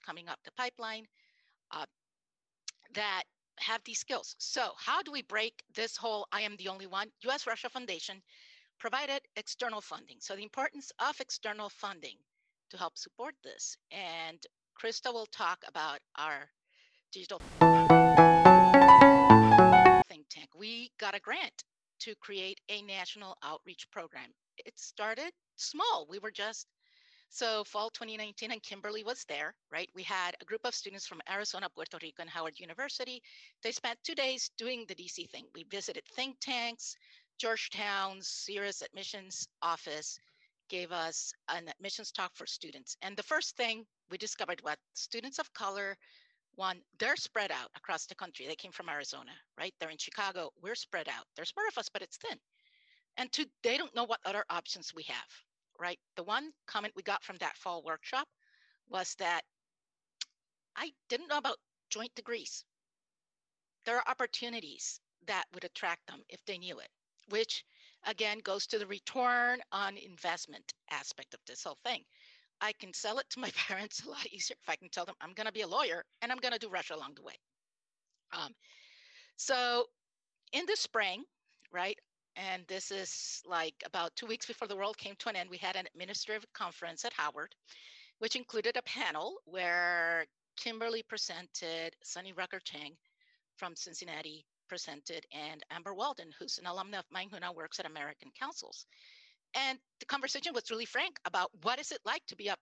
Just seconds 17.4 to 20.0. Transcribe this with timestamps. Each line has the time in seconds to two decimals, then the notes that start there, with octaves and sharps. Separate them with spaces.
17.61 E3 A5
17.90 E3 F#5
18.17 E3 G#5
18.45 F#3 A5
18.74 C#4
18.82 A5
18.88 B5
19.01 C#4
19.30 A2 A5
19.51 G#5
19.58 F#3
19.73 F#5
19.86 F#4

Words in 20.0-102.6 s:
think tank. We got a grant to create a national outreach program. It started small. We were just so fall 2019 and Kimberly was there, right? We had a group of students from Arizona, Puerto Rico, and Howard University. They spent two days doing the DC thing. We visited think tanks, Georgetown's CERES admissions office gave us an admissions talk for students. And the first thing we discovered what students of color, one, they're spread out across the country. They came from Arizona, right? They're in Chicago. We're spread out. There's more of us, but it's thin. And two, they don't know what other options we have right? The one comment we got from that fall workshop was that I didn't know about joint degrees. There are opportunities that would attract them if they knew it. which again goes to the return on investment aspect of this whole thing. I can sell it to my parents a lot easier if I can tell them I'm going to be a lawyer and I'm going to do Russia along the way. Um, so in the spring, right, and this is like about two weeks before the world came to an end, we had an administrative conference at Howard, which included a panel where Kimberly presented, Sunnie Rucker Chang from Cincinnati presented, and Amber Walden, who's an alumna of mine who now works at American Councils. And the conversation was really frank about what is it like to be a